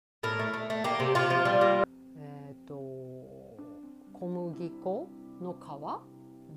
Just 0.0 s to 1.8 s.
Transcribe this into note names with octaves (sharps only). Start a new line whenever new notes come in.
A2 A#4
A3
A3
A3
A#3 G4
C3
C3 F4
F3
G3
A#3